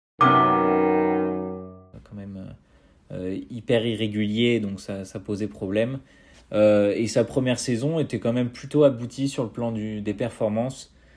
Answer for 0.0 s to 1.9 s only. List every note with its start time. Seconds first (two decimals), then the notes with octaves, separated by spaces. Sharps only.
0.21 F#2 C3 D#3 B3 C#4 D6